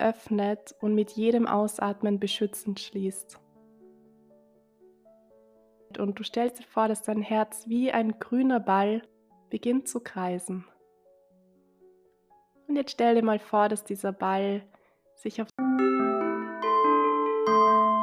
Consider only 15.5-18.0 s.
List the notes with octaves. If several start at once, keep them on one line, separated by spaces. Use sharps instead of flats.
C4
G4 E6
A3
E4
E4
A4 C6
D4
A4
A4
A3 C6
A3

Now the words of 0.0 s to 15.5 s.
öffnet und mit jedem Ausatmen beschützend schließt. Und du stellst dir vor, dass dein Herz wie ein grüner Ball beginnt zu kreisen. Und jetzt stell dir mal vor, dass dieser Ball sich auf